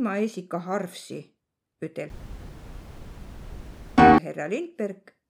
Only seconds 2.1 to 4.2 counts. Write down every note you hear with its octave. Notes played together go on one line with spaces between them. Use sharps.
D#2 G3 F#4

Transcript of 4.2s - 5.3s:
härra Lindberg